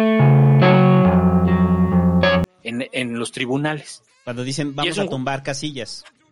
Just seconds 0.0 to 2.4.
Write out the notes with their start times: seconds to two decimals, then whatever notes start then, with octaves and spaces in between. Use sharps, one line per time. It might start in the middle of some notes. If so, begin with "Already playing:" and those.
Already playing: A3
0.19 C#3
0.62 F#3 C#5
1.05 F2
1.48 F#3
1.92 F2
2.23 C#5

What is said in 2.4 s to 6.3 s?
en, en los tribunales. Cuando dicen vamos a tumbar casillas.